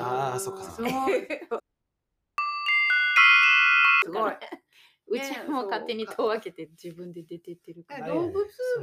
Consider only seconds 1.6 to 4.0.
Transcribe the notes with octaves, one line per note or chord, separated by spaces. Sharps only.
D6
C7 F7
F#6
C#6 E6 F6 B6 C7 D#7
E7
C#6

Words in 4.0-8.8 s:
すごい。うちも勝手に戸を開けて自分で出てってるから。動物